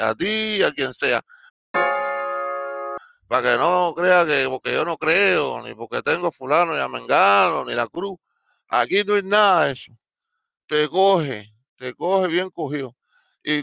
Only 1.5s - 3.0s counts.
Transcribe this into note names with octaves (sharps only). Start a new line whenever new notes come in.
F4 G#4 C#5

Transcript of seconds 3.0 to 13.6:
para que no crea que porque yo no creo, ni porque tengo fulano y a Mengano, ni la cruz. Aquí no hay nada de eso. Te coge, te coge bien cogido. Y